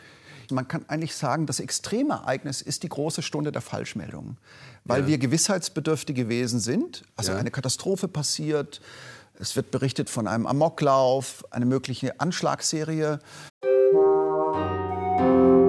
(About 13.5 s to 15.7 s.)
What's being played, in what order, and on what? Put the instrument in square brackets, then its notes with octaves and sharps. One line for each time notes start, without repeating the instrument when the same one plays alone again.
[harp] G4 [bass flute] C5
[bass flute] D#3
[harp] F#2 D#4 A#5
[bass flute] F#5
[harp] C2 F2 [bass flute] C4